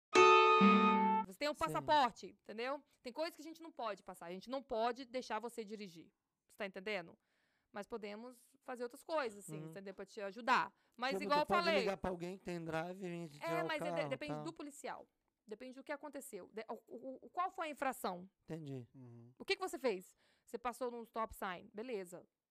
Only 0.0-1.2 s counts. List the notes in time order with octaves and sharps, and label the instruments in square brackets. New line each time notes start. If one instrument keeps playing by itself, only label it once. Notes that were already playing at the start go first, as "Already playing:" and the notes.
[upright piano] F#4 [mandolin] A4 [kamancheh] D#6
[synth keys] G3 G#3 A#3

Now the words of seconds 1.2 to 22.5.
Você tem um Sim. passaporte, entendeu? Tem coisas que a gente não pode passar. A gente não pode deixar você dirigir. Você tá entendendo? Mas podemos fazer outras coisas, assim, Uhum. entendeu? Pra te ajudar. Mas Tipo, igual eu tu pode falei. ligar pra alguém que tem drive e vir te tirar É, mas é de- carro, depende tal. do policial. Depende do que aconteceu. De- o- o- qual foi a infração? Entendi. Uhum. O que, que você fez? Você passou num stop sign, beleza.